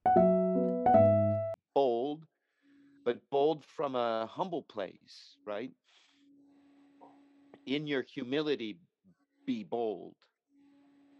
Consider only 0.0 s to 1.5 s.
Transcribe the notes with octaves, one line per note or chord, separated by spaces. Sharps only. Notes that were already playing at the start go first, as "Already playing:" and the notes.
F#5
F#3 E5
B3
F#5
G#2 E5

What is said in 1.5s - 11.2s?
bold, but bold from a humble place, right? In your humility, be bold.